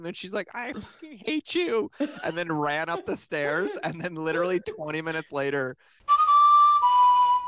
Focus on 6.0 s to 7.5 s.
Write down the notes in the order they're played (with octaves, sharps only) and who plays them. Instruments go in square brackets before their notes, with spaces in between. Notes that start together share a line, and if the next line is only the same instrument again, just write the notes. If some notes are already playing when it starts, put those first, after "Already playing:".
[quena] D6
D#6
D6
B5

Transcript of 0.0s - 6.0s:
And then she's like, I fucking hate you. And then ran up the stairs. And then literally 20 minutes later,